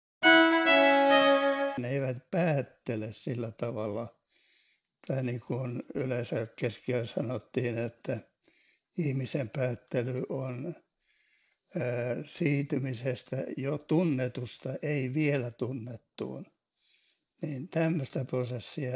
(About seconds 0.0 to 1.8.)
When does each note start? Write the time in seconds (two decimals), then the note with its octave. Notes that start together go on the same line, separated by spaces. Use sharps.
0.23 E4 F#5
0.66 C#4 E5
1.11 D#5